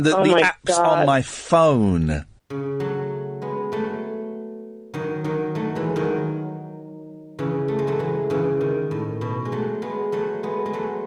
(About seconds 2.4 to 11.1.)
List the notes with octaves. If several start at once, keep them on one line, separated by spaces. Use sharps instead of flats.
C#3
F#3 A3
G#3 B3
F#3 A3
D#3 F#3
D#3 F#3
F#3 A3
E3 G#3
D#3 F#3
C#3 E3
A3
G#3
F#3 A3
E3 G#3
C#3 E3
D#3
A2
B2
G#3
F#3 A3
G#3 B3
F#3 A3
G#3 B3
G#3
F#3 A3